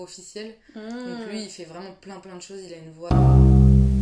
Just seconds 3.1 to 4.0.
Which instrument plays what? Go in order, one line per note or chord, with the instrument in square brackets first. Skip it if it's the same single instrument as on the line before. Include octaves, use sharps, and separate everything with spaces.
[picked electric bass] C2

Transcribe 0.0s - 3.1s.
officielle. Donc mmh. lui, il fait vraiment plein plein de choses. Il a une voix